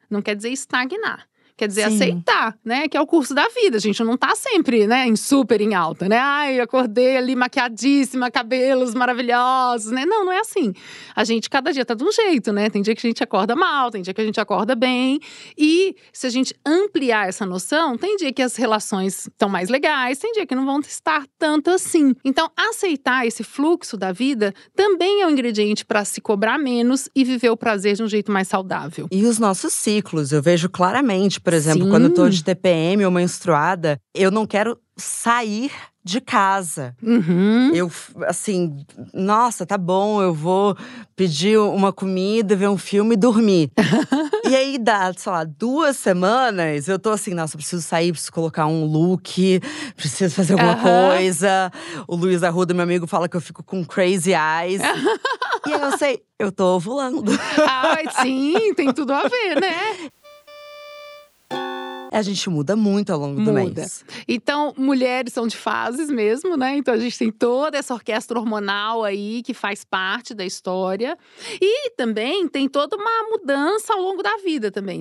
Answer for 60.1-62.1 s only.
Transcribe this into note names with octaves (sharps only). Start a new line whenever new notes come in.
D5
D5
C4 F#4 G#5 A5